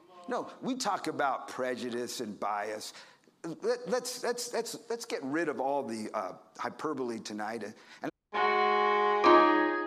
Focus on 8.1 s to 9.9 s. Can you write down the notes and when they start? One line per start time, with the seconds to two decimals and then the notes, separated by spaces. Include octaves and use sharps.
8.34 G#3 F#4
9.24 D#4 F4 G#4 C#5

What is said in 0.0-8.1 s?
No, we talk about prejudice and bias. Let, us let's, let's, let's get rid of all the uh, hyperbole tonight and, and